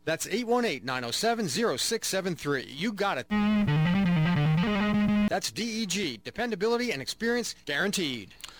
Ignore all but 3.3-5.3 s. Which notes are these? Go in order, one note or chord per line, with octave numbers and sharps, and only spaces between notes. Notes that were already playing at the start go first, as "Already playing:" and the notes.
Already playing: G#3
D3
D#3
F3
G3
F3
D#3
F3
D3
D#3
F3
A#3
G#3
G3
G#3
G#3
G#3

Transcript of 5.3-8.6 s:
That's DEG. Dependability and experience guaranteed.